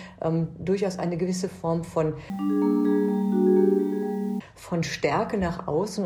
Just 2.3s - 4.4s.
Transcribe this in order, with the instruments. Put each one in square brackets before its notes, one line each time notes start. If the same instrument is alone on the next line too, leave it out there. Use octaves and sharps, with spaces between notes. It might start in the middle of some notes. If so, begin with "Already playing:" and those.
Already playing: [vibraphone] G3
D4
G#4
A#3
G3 G#4
G3
D4 F#4
G#4
A#3 G4
G3
G#4
G3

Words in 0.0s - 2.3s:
ähm, durchaus eine gewisse Form von,